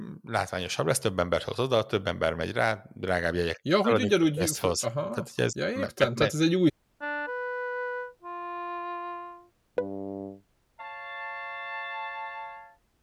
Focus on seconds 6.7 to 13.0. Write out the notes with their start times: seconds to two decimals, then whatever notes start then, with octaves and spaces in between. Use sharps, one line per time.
7.01 D4
7.27 B4
8.23 F4
9.78 G2 B4
10.80 C#5 F5 A5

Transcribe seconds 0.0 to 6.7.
látványosabb lesz, több embert hoz oda, több ember megy rá, drágább jegyek. Ja, hogy ugyanúgy ezt hoz. Aha. Tehát, hogy ez ja, értem, me- tehát ez egy új